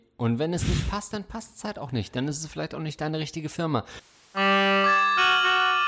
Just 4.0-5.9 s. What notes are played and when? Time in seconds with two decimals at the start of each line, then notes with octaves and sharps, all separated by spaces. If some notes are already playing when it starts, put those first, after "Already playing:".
4.37 G3 D6
4.84 D6 G#6 A6
5.17 F#4 F6 D#7 F#7
5.44 F#4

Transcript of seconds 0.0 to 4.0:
Und wenn es nicht passt, dann passt es halt auch nicht. Dann ist es vielleicht auch nicht deine richtige Firma.